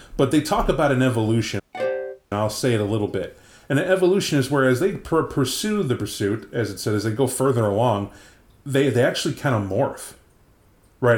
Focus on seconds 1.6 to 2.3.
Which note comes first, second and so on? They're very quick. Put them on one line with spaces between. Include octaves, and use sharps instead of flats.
F#5 D5 C5 G4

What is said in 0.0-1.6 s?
But they talk about an evolution.